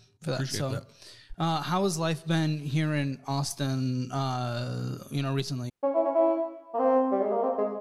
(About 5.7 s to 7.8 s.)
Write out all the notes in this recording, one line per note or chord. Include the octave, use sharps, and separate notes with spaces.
C#4
E4
C#4
E4
A#3
C4
G3
G#3
A#3
C4
G#3